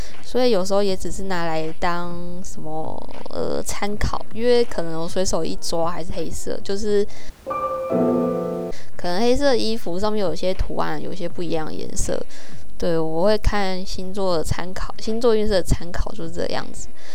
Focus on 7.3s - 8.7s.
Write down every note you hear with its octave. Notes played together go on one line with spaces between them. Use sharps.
C5 D6
F3 B3 A4 B4 C5 E5